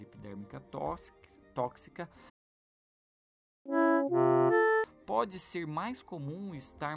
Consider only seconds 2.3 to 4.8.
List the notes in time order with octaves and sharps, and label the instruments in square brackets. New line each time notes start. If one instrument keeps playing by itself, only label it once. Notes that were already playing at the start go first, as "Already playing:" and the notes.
[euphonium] C#4 [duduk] E4
[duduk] C3 [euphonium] F4
[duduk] A4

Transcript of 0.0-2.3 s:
epidérmica tóxica,